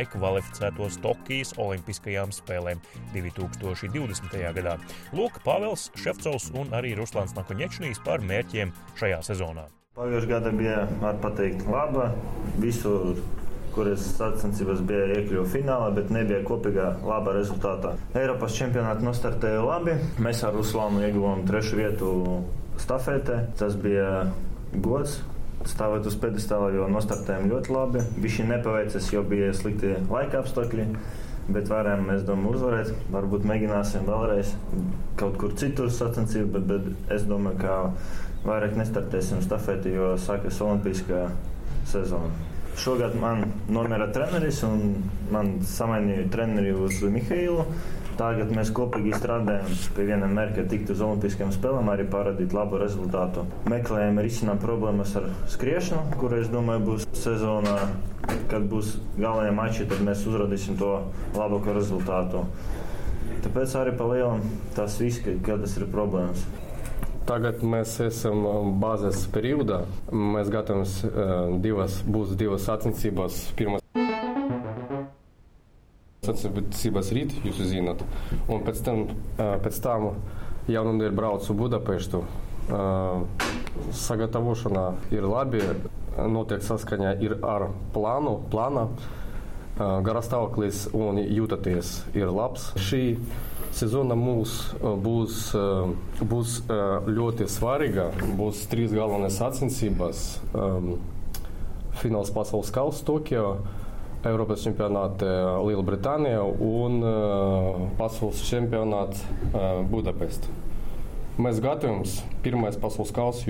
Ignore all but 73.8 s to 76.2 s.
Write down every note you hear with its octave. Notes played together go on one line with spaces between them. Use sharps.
B3 A4
A3
B3
C#4
B2
A2
B2
C#3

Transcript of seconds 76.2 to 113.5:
sacensības rīt, jūs zināt, un pēc tam, uh, pēc tam jaunumdēļ braucu Budapeštu. Uh, sagatavošana ir labi, notiek saskaņā ar plānu. Plāna. garastāvoklis un jūtaties ir labs. Šī sezona mums būs, būs ļoti svarīga. Būs trīs galvenās sacensības. Fināls pasaules kausa Tokijā, Eiropas čempionāte Lielbritānijā un pasaules čempionāts Budapestā. Mēs gatavojamies. Pirmais pasaules kausa,